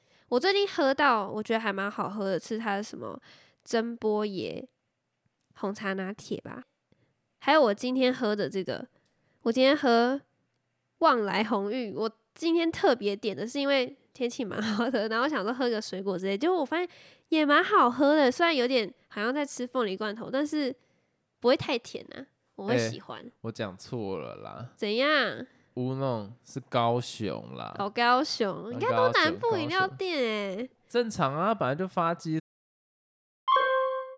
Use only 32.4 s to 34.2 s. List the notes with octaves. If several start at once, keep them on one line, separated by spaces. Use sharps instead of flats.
C5 C6 C#6